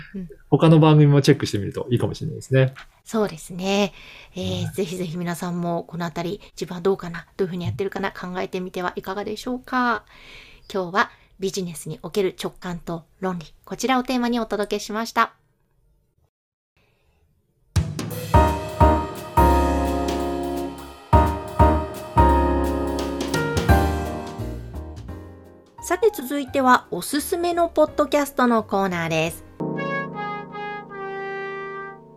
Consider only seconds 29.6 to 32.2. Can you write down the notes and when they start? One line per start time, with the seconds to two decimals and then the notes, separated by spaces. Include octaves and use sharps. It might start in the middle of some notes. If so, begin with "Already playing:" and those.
Already playing: D#2 D#3 F#3 A3 C4
29.77 C#5
30.15 G#4
30.52 G#4
30.90 G4